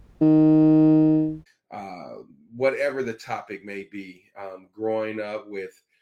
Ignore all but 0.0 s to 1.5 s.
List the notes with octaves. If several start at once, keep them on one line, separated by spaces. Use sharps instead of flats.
D#3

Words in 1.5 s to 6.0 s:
uh, whatever the topic may be. Um, growing up with